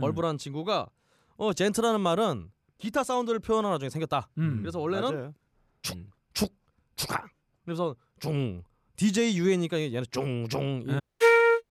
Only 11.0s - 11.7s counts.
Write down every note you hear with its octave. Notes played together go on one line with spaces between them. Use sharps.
A#4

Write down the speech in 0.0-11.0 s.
bulb라는 친구가, 어, djent라는 말은 기타 사운드를 표현하는 나중에 생겼다. 음. 그래서 원래는. 음. 축가. 그래서 중. DJ 유해니까 얘는 중중 네.